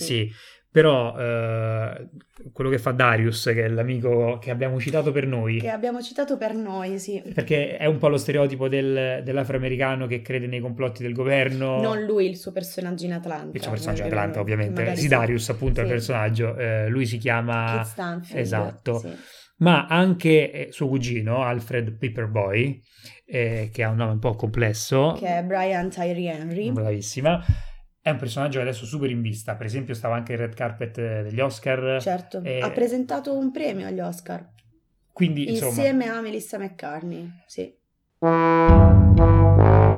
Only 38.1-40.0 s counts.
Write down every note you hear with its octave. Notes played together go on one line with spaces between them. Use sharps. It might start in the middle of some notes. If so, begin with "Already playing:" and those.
E3
G#1 E2 G2
G1 E3
A1